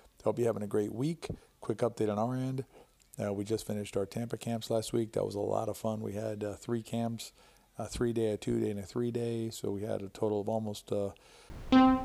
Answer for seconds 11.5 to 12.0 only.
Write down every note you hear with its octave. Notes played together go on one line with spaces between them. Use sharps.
C4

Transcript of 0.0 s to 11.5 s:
Hope you're having a great week. Quick update on our end. Uh, we just finished our Tampa camps last week. That was a lot of fun. We had uh, three camps a three day, a two day, and a three day. So we had a total of almost uh,